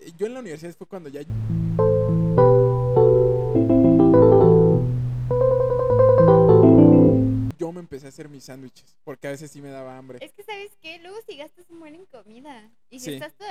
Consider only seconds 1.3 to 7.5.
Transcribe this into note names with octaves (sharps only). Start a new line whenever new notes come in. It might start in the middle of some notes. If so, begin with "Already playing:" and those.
Already playing: A2
E3
A2 A4 C5
E3
B2 G4 B4
B2 F#4 A4
A2 C4 E4
C4 E4
E3 C4 E4
E4 G4
A2 B4
A4
G4
E3 F#4 A4
B2
B2 B4
C5
B4
C5
B4
C5
A2 B4
C5
B4
E3 C5
G4 B4
A2 F#4 A4
C4 E4
E3 D4
C4
A2 C4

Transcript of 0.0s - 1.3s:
yo en la universidad fue cuando ya